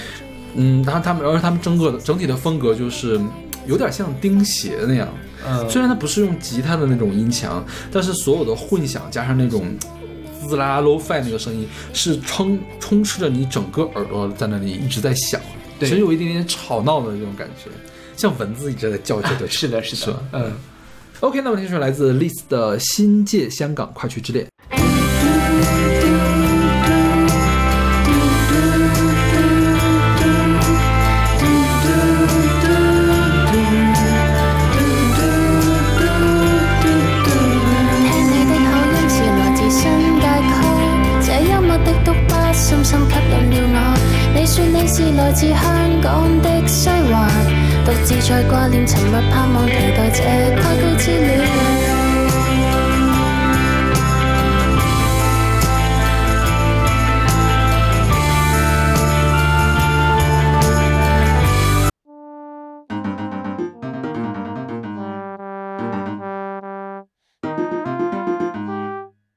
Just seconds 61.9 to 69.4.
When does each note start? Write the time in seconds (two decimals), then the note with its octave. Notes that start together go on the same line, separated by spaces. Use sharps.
62.08 D4
62.90 G#2 C4
63.04 G2
63.18 G#2
63.32 G2
63.45 G2
63.58 F3
63.73 A#3
63.82 C3
63.93 C3
64.03 D#3
64.14 A#2
64.24 G#2
64.34 G2
64.45 G#2
64.55 C3
64.69 A#2
64.83 G#2
64.96 G3
65.38 G3
65.79 A#2
65.93 G2
66.06 G#2
66.20 G3
66.62 G3
67.43 D#3 D#4
67.58 F3
67.71 F3
67.85 C3 F4
67.99 F3
68.12 G3
68.27 F3
68.40 F3
68.54 G#2
68.68 G4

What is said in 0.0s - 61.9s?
嗯，然后他们，而且他们整个的整体的风格就是嗯有点像钉鞋那样，嗯，虽然它不是用吉他的那种音墙，但是所有的混响加上那种 滋啦 low fi 那个声音，是充充斥着你整个耳朵在那里一直在响，对其实有一点点吵闹的这种感觉，像蚊子一直在叫着 的。是的，是的是，嗯。OK，那么听首来自 Liz 的《新界香港快去之恋》。深深吸引了我。你说你是来自香港的西环独自在挂念沉默盼望期待这跨季之恋